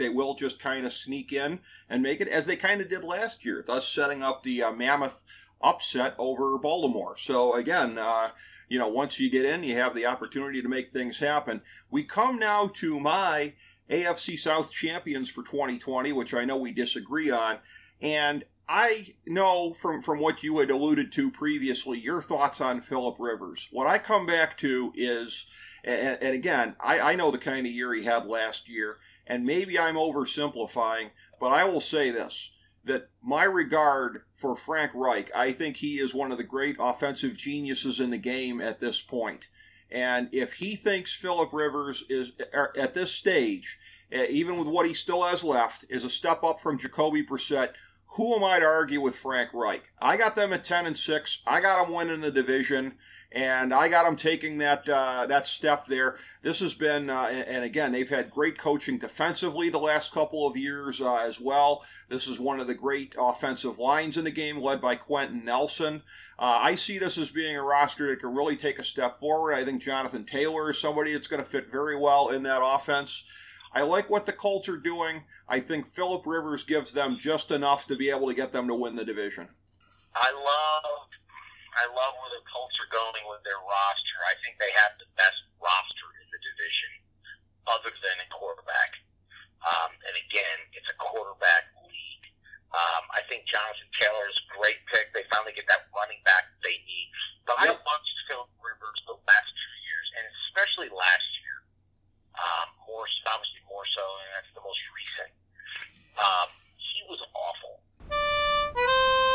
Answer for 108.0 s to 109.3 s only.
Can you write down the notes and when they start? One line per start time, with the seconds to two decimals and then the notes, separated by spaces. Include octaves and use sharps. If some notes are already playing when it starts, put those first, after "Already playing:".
108.11 D5
108.76 B4
108.87 C5